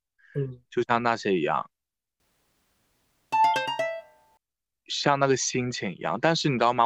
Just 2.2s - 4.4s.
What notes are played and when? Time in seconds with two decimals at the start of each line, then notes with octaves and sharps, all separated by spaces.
3.32 A5
3.44 F5
3.56 C5
3.67 A#5
3.79 E5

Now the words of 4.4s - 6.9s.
像那个心情一样。但是你知道吗？